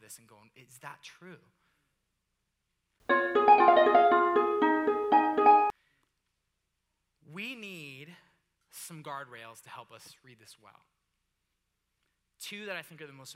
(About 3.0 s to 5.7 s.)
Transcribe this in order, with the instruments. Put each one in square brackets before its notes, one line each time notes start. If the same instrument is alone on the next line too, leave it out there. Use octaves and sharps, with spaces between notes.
[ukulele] F4 C#5
G#4
G#5
F4 G5
F5
D#5
G#4
F5
F4
G#4
D#4
G#4
D#4 G#5
G#4
G#5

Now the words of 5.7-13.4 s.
we need some guardrails to help us read this well. Two that I think are the most